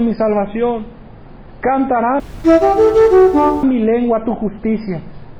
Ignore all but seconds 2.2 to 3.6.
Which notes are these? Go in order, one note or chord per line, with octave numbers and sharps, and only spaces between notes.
E4
G4
A4
A4
F#4
D4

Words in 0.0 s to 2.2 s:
mi salvación. Cantará